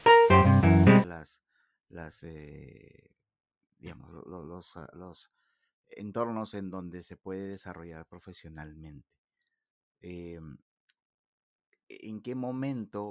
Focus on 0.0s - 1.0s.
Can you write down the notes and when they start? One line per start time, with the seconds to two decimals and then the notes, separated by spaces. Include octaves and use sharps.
0.06 A#4 A#5
0.30 F#2 G4 C5
0.44 G2 C3
0.63 F#2 E3
0.87 B2 G3 G#3 C4